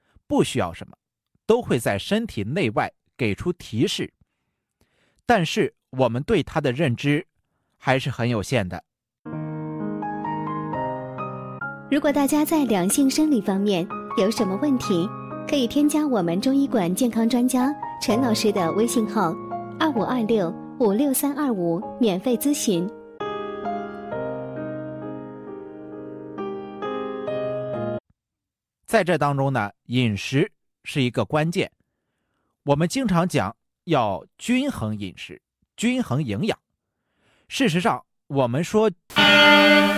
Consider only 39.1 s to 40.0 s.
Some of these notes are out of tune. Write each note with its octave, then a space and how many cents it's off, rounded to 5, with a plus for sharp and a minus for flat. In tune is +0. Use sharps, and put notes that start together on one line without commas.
G#3 -45 D4 +10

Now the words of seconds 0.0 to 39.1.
不需要什么，都会在身体内外。给出提示，但是我们对它的认知还是很有限的。如果大家在两性生理方面有什么问题，可以添加我们中医馆健康专家陈老师的微信号：二五二六五六三二五，免费咨询。在这当中呢，饮食是一个关键。我们经常讲要均衡饮食、均衡营养。事实上，我们说